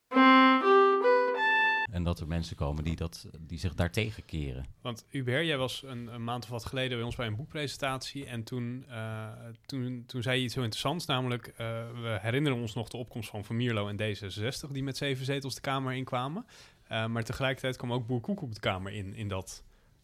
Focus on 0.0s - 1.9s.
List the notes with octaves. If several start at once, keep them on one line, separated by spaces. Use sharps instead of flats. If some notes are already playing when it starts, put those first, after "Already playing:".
C4
G4
B4
A5